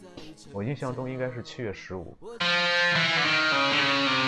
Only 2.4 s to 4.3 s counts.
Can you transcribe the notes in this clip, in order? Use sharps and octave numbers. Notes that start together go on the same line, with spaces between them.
F3
E3
D3
D#3
C#3
D3
C#3
C3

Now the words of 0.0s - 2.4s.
我印象中应该是七月十五，